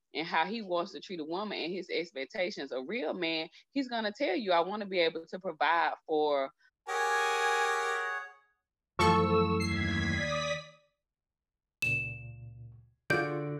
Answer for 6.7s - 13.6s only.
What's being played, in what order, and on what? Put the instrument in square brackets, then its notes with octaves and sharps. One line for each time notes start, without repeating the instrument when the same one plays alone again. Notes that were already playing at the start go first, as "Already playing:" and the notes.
[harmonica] G4 A#4 [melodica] G#4 C#5 F#5 [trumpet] G#5
[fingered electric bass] F#2 E3 A3 [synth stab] F3 A4 C#6 [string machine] E6
[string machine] D#2 G#6 B6 [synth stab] C7
[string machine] D5 D#6 B6
[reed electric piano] C#2 A#2 [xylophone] E7
[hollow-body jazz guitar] D3 F#4 D5 [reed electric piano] F4 G#4 [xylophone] G6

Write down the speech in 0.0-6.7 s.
and how he wants to treat a woman and his expectations, a real man, he's going to tell you, I want to be able to provide for